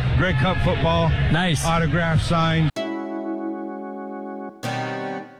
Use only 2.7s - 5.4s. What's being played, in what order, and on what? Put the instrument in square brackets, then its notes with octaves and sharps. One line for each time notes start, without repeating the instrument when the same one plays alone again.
[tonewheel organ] G#3 C#4 F#4 [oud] E4
[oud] B2 D#3 G3 [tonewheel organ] C4 C#5 F#5